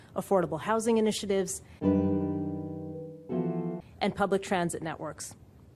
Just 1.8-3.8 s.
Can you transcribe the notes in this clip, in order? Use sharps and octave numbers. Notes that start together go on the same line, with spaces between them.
F#2 D#3 G3 D4 F#4 B4
E3 F3 B3 F#4 A4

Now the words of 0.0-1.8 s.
affordable housing initiatives